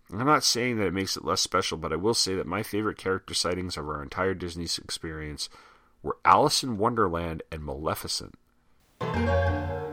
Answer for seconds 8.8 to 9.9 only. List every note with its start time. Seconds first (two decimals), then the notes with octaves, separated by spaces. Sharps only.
9.01 B2 E3 A4 A5 C6
9.14 F2 A#3 A#4 G#5 G6
9.26 C#5 F5
9.46 D3
9.69 A#4